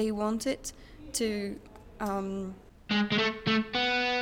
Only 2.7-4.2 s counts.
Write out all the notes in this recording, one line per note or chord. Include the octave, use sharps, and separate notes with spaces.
G#3
G#3
A3
A3
B3